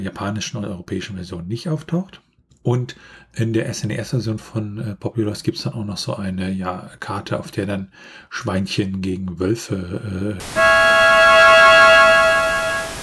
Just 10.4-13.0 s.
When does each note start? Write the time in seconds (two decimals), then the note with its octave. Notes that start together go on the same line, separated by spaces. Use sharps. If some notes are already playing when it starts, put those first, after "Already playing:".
10.57 E5 G#5 C#6 F6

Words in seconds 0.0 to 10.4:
japanischen und europäischen Version nicht auftaucht. Und in der SNES-Version von äh, Populous gibt es dann auch noch so eine ja, Karte, auf der dann Schweinchen gegen Wölfe